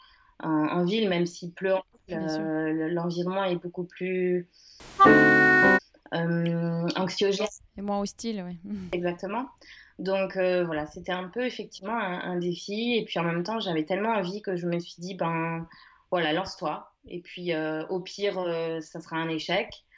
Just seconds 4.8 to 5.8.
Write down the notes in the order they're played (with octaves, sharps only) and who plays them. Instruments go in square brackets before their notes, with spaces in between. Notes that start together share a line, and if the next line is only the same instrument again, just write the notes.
[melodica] G4
[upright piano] D3 A3 C4 D#4 [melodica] F#4
[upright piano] G3 C4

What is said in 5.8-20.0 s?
anxiogène. Et moins hostile, oui. Exactement. Donc euh, voilà, c'était un peu effectivement un, défi. Et puis en même temps, j'avais tellement envie que je me suis dit, ben voilà, lance-toi. Et puis euh, au pire, euh, ça sera un échec.